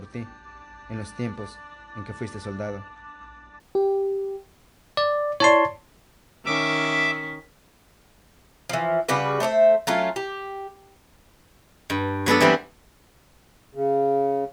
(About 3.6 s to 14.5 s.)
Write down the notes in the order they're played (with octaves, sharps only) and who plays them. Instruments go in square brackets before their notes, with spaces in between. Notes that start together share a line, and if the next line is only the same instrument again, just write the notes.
[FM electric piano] G4
[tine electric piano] D5
[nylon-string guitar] E4 D5 [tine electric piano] C#5 A5 C6
[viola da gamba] D#3 C#4 [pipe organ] E5 D6
[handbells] B6
[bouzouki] E3 F3
C#3 G3 F#4 B4
A3 C5 C#5 E5
F#3 A3 C#4 F4
G4
[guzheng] G2
F#3 B3 D4 A4
E3 G3 C4 E4
[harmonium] C#3